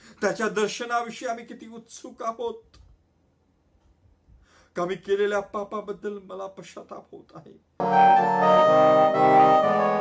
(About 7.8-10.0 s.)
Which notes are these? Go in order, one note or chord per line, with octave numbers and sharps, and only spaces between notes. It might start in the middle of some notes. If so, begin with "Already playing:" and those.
Already playing: D3 F#3 A#3
G5
D3 F#3 A#3 A5
D#5
C3 D#3 G3
C3 D#3 G3 E5
D#5
A2 E3 G#3 B3 D5
D5
C#5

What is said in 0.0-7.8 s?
त्याच्या दर्शनाविषयी आम्ही किती उत्सुक आहोत? का मी केलेल्या पापाबद्दल मला पश्चाताप होत आहे.